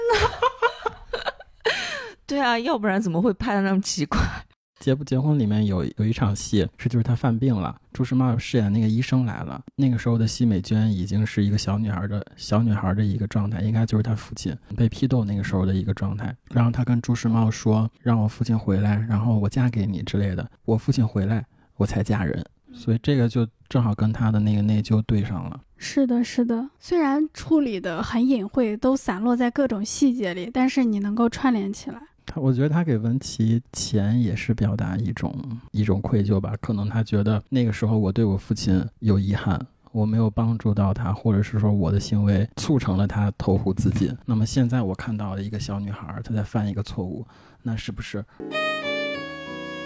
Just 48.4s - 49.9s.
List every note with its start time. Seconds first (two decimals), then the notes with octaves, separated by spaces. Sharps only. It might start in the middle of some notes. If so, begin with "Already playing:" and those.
Already playing: D#3 G#3 C#4 F#4 A4
48.52 D#3 D#5
48.83 G#3 C#4 F#4 A4 D5
49.14 D#2 C#5
49.46 D#3 F#3 B3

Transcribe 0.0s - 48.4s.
哪！对啊，要不然怎么会拍的那么奇怪？结不结婚里面有有一场戏是就是他犯病了，朱时茂饰演那个医生来了，那个时候的奚美娟已经是一个小女孩的小女孩的一个状态，应该就是他父亲被批斗那个时候的一个状态。然后他跟朱时茂说让我父亲回来，然后我嫁给你之类的，我父亲回来我才嫁人，所以这个就正好跟他的那个内疚对上了。是的，是的，虽然处理的很隐晦，都散落在各种细节里，但是你能够串联起来。他我觉得他给文琪钱也是表达一种一种愧疚吧，可能他觉得那个时候我对我父亲有遗憾，我没有帮助到他，或者是说我的行为促成了他投湖自尽。那么现在我看到了一个小女孩，她在犯一个错误，那是不是